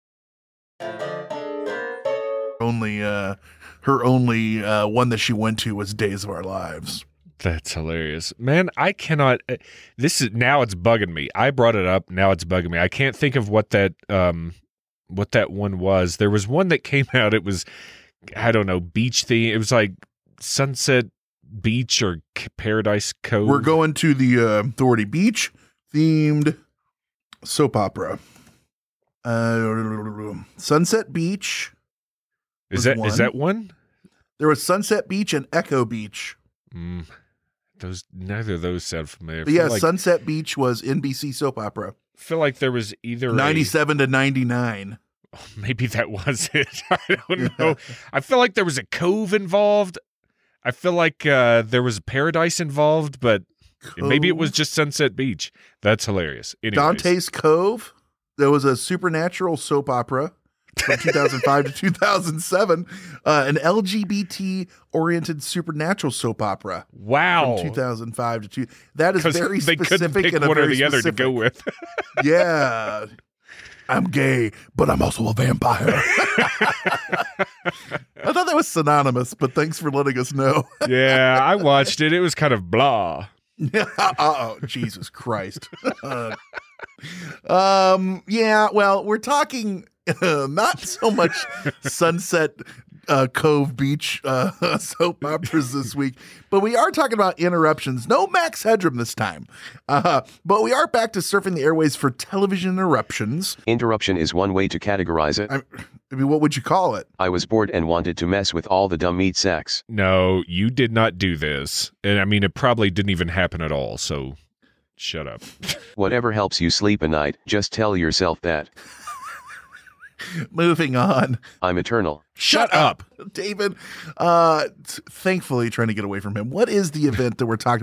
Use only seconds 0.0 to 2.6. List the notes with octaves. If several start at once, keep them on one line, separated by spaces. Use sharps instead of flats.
A2 F3
D3 F3 D5 D#5
G#3 D4 A4
A#3 B3 C5
C#4 A4 C#5 D#5